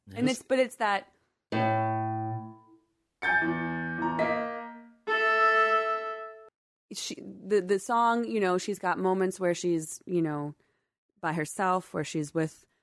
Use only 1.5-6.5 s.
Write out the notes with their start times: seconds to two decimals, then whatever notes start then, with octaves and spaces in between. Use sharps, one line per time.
1.52 A2
3.22 G#5 G6 A6 C#7
3.41 E2
3.98 E2 A#5
4.19 A#3 D#5 B6
5.08 A4 E5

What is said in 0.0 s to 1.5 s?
and it's but it's that